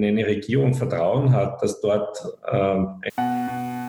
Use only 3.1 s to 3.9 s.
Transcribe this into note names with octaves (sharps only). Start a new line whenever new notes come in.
B2 F#5
B2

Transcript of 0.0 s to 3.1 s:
eine Regierung Vertrauen hat, dass dort äh,